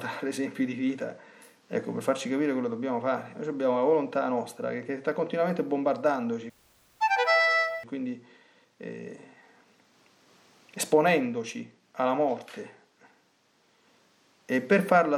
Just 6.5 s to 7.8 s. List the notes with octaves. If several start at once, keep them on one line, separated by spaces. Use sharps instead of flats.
A5
G5
B4
E5